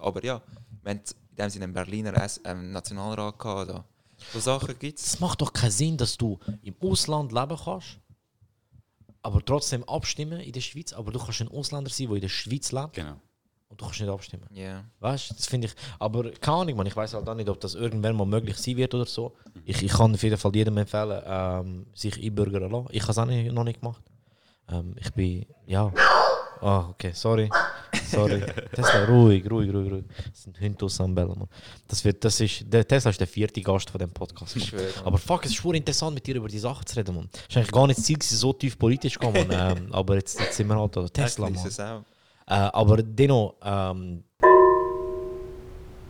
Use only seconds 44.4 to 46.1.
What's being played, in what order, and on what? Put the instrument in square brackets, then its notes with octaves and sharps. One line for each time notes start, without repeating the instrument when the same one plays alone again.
[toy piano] F4 F#4 A#4 D#5 C6